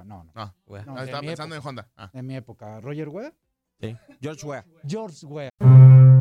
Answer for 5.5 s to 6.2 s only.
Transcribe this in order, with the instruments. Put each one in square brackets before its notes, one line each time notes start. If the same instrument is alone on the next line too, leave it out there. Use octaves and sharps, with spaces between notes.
[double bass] C3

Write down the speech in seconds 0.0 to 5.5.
No, no. Ah, Wea. No, ah, estaba pensando época. en Honda. Ah, En mi época. Roger Wea. Sí. George Weah. George Wea.